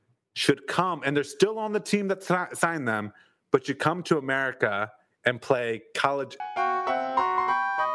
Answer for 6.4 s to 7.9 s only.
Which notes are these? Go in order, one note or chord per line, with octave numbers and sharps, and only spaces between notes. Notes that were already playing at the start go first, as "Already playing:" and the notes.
Already playing: F#5 G#5
F#4 F5 G5
C4 E5 F#5
F#4 A#5 C6
C6
G5 B5 C#6
D#5 B5 C#6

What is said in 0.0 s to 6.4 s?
should come, and they're still on the team that signed them, but you come to America and play college.